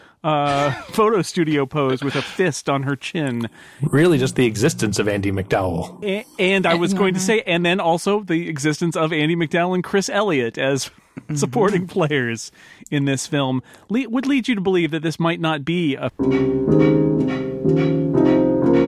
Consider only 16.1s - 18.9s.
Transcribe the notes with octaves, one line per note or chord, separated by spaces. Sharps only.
C#2 C3 G3
D#2 C#3 G#3 C4 D#4
C3 G3 C4
D#2 C#3 F3
C2 C3 F3 C4 D#4
C#2 C#3 F3 A#3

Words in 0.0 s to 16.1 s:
uh, photo studio pose with a fist on her chin Really, just the existence of Andie MacDowell. a- and I was going to say, and then also the existence of Andie MacDowell and Chris Elliott as supporting players in this film le- would lead you to believe that this might not be a